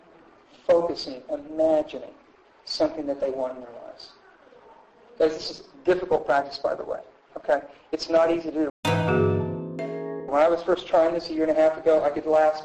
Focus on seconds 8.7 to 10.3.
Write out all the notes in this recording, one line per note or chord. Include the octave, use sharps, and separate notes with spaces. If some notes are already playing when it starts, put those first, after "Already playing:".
G#2 E3 D#4 F#5
G2 D3 A#3 F#4 G#4 A5
C4
C#4 G#4 A#4 E5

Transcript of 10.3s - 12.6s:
When I was first trying this a year and a half ago, I could last